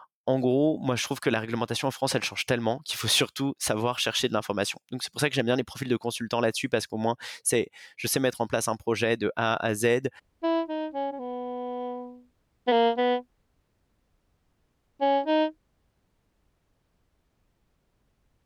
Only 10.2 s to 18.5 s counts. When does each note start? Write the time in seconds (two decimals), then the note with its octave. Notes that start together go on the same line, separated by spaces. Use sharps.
10.43 E4
10.69 D#4
10.94 C#4
11.12 C#4
11.19 B3
12.68 B3
12.72 A#3
12.98 B3
15.01 C#4
15.27 D#4